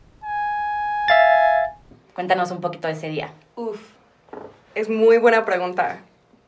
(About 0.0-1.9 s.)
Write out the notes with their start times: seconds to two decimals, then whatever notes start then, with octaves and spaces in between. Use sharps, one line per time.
0.24 G#5
1.08 E5 F5 A6